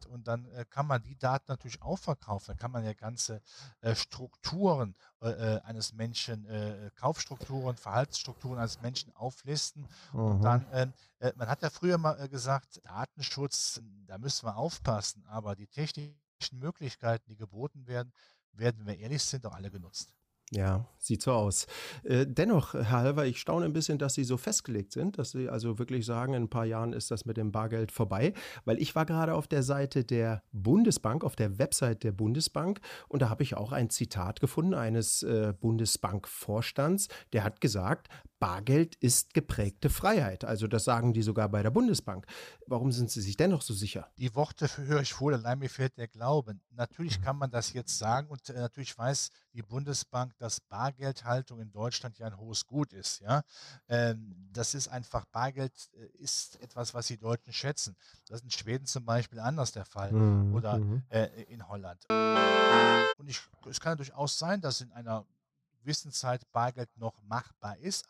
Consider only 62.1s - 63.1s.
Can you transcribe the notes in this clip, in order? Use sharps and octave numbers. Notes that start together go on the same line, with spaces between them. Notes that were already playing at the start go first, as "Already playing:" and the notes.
Already playing: A2 A3
G3 A4 C5
A#2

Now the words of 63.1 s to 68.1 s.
Und ich, es kann durchaus sein, dass in einer gewissen Zeit Bargeld noch machbar ist.